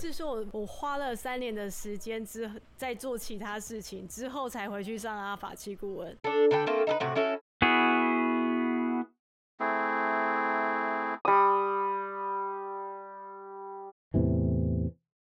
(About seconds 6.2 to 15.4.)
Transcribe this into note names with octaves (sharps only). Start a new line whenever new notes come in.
D4 A4
D3 A4 B4 G5
A3 A#3 C4 A4
D#4 A4 B4
A2 C3 F#4
C#4 E4 F#4 A4
B3 E4 F#4 G#4
A3 C4 E4 G#4
G3 D#6
E2 A2 C3 E3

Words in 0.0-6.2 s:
是说我我花了三年的时间之在做其他事情之后，才回去上阿法器顾问。